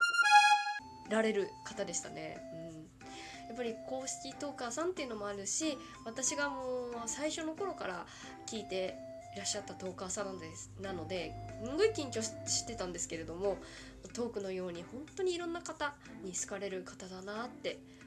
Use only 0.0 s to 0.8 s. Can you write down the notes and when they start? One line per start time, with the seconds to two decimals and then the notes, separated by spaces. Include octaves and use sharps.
0.01 F6
0.13 F6
0.24 G#5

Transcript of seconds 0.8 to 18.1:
られる方でしたね。うんやっぱり公式トーカーさんっていうのもあるし私がもう最初の頃から聞いていらっしゃったトーカーさんなんですなのですんごい緊張してたんですけれどもトークのように本当にいろんな方に好かれる方だなって